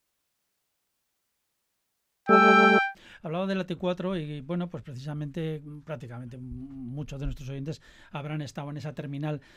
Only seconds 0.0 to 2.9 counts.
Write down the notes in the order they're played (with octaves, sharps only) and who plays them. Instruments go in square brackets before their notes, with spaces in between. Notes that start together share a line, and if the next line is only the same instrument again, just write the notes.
[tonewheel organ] G3 A3 [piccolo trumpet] G5 [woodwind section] G#5 E6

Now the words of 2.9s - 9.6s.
Hablaba de la T4 y bueno, pues precisamente prácticamente muchos de nuestros oyentes habrán estado en esa terminal